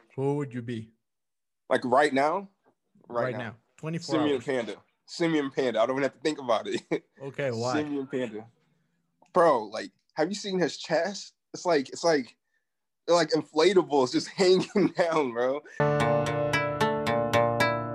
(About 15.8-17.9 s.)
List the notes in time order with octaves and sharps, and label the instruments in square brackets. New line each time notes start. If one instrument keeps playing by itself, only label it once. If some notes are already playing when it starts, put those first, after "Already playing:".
Already playing: [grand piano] D3 D4 [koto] A3
[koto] A#2
A#2
E4
A3
A#2
A#2
E4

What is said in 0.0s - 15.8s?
who would you be Like right now, right, right, now? now, 24 Simeon hours. Panda, Simeon Panda. I don't even have to think about it. Okay, why? Simeon Panda. Bro, like, have you seen his chest? It's like, it's like, like inflatables just hanging down, bro.